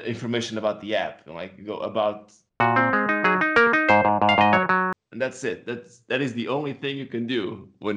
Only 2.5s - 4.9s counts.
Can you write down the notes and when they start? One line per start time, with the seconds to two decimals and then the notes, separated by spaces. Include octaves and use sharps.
2.60 A#2 F#4
2.76 C4
2.93 G#3
3.09 D#4
3.24 F#3 G#4
3.41 D#4
3.56 A#3 A#4
3.73 D#4
3.89 G#2 C5
4.05 G#2
4.22 G#2
4.29 F5
4.38 G#2 D#5
4.53 F#3 C#5
4.69 F#3